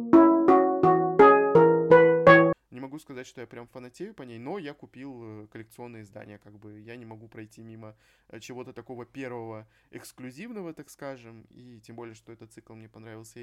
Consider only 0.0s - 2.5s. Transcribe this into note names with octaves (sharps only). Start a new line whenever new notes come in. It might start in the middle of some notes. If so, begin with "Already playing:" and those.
Already playing: A#3
C#4 E4
C#4 F#4
E3 F#4
C#4 G#4
E3 A#4
E3 B4
E3 C#5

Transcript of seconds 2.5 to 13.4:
Не могу сказать, что я прям фанатею по ней, но я купил э, коллекционные издания, как бы я не могу пройти мимо чего-то такого первого эксклюзивного, так скажем, и тем более, что этот цикл мне понравился, я